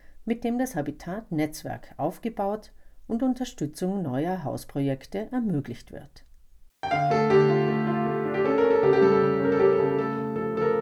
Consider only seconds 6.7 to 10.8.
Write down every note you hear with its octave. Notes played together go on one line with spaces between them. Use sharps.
G5
D3 F5
A3 A4
D3 G4
F4
A3
F4
A3
D4
G4
C#4 A4
A#4
C#4
A4
C#3 G4
G4
G3 A4
A4
C#3
C#4 A#4
A4
C#4 G4
A4
C#3
A4
A3 A4
A3
F3 A4
F3 A4
A#4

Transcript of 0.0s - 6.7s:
mit dem das Habitat-Netzwerk aufgebaut und Unterstützung neuer Hausprojekte ermöglicht wird.